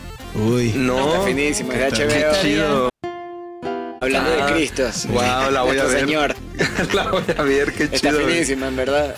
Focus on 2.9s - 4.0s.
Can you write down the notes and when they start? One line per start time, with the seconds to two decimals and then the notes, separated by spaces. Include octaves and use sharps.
3.04 F4
3.63 B3 E4 G4 F5